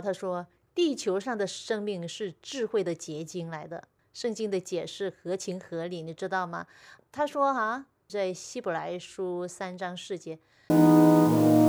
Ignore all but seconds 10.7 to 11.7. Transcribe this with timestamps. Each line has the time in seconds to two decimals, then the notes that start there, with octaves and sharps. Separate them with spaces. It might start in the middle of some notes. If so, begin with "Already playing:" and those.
Already playing: E3 G#3 B3 D#4
11.27 A#2 A#3 D#4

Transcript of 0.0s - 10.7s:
他说，地球上的生命是智慧的结晶来的。圣经的解释合情合理，你知道吗？他说哈，在希伯来书三章四节，